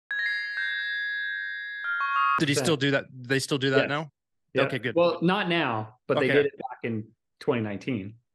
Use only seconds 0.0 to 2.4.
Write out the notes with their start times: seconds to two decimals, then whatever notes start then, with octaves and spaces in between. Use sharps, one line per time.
0.11 G#6
0.19 A#6
0.26 C7
0.57 G6
1.84 F6
2.00 C#6
2.16 D#6